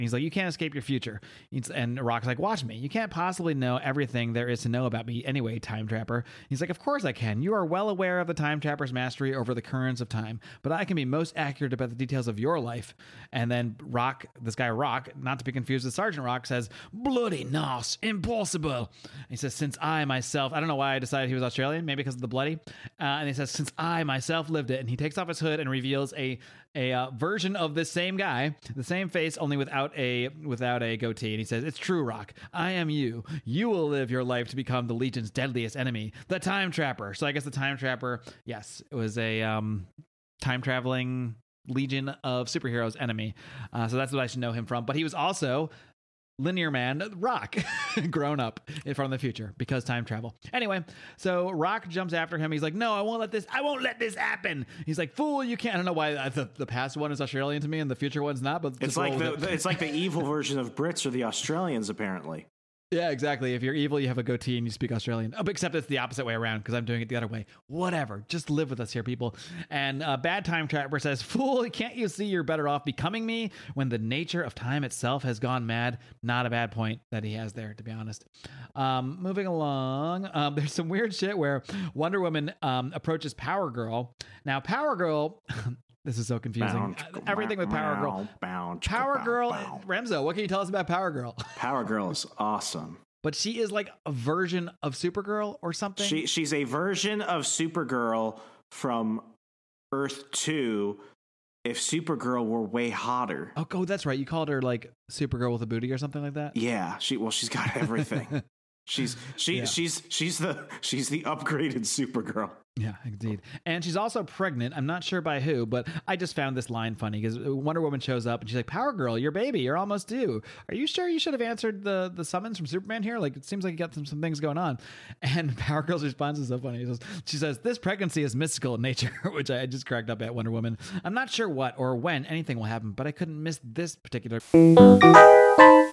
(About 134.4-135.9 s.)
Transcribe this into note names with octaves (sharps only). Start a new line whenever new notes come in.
E3
G2 B3
E3 F#4 D6 A#6
G#4 B4 D#5 G5 B5
D#4 C5 A5 B5